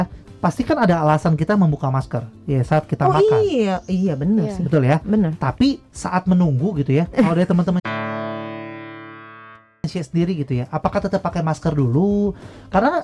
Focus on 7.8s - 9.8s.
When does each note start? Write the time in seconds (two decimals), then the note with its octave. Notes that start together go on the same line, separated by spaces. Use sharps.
7.85 A2 D3 A3 E4